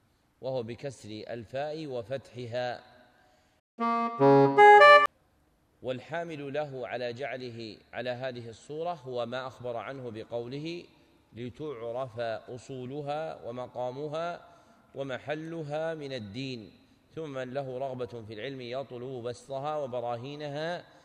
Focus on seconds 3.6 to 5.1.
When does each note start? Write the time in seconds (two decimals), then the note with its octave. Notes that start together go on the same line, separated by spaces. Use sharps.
3.79 A#3
4.20 C#3
4.58 G#4
4.80 D5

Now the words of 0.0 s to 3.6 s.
وهو بكسر الفاء وفتحها.